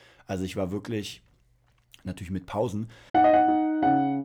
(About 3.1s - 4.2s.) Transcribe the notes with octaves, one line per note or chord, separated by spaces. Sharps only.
D#4 F#5
D#5
F#5
D#4
C#3 F#5